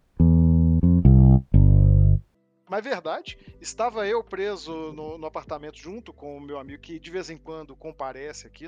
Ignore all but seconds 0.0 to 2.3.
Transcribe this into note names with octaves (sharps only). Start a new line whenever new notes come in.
E2
F2
C2
G1